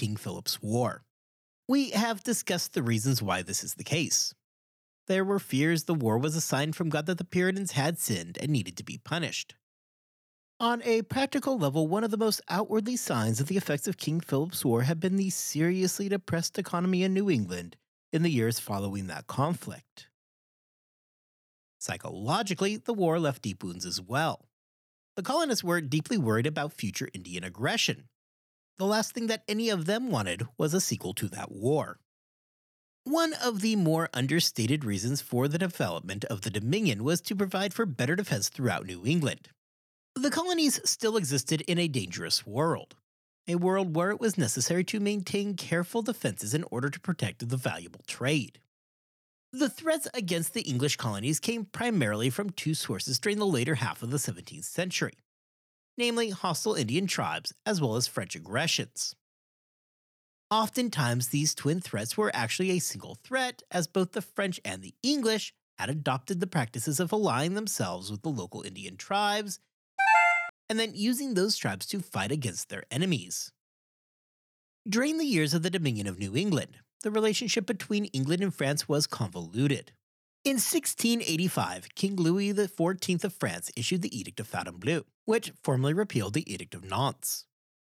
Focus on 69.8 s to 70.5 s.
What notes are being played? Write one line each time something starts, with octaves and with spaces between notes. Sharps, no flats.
G5
A5
F5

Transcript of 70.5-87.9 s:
and then using those tribes to fight against their enemies. During the years of the Dominion of New England, the relationship between England and France was convoluted. In 1685, King Louis XIV of France issued the Edict of Fontainebleau, which formally repealed the Edict of Nantes.